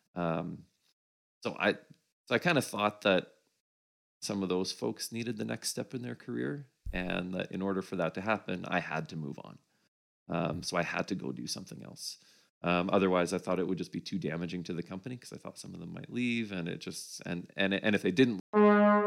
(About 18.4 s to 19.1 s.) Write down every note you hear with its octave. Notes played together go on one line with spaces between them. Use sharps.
G#3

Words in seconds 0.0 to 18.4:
Um, so i so i kind of thought that some of those folks needed the next step in their career and that in order for that to happen i had to move on um, so I had to go do something else. Um, otherwise, I thought it would just be too damaging to the company because I thought some of them might leave, and it just and and and if they didn't